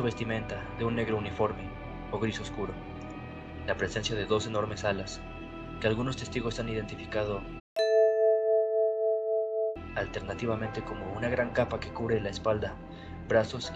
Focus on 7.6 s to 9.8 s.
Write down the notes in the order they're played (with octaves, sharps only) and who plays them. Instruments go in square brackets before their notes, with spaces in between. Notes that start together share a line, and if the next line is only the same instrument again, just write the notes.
[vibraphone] A4 E5